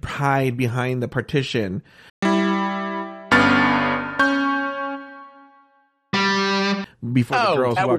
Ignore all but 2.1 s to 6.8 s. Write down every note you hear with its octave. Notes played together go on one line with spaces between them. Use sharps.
G3 E4
G1 G2 B3 C#4 F6 A6
C#4 C#6 G6
G3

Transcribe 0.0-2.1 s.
hide behind the partition